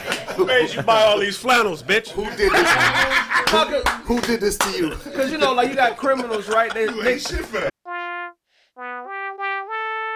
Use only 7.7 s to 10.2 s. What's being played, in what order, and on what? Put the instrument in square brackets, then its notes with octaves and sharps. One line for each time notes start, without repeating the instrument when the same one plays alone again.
[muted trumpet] F4
B3
G4
G4
A4